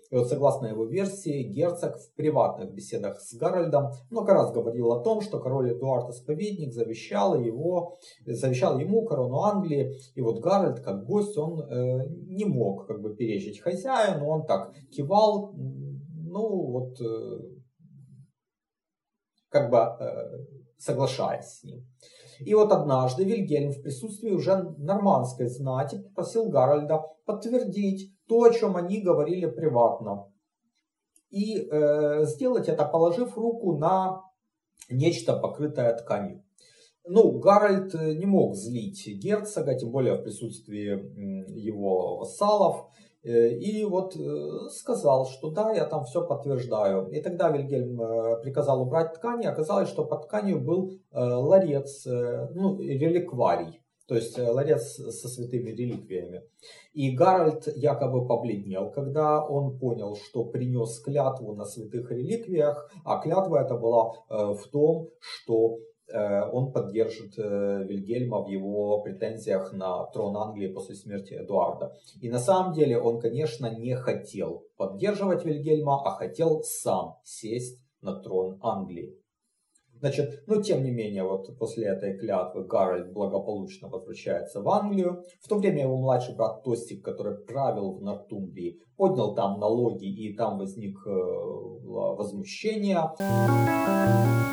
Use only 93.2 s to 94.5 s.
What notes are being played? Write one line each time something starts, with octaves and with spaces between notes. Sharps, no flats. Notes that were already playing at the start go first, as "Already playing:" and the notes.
Already playing: G3
A#2
C#4
E4
G3
A#2
C#4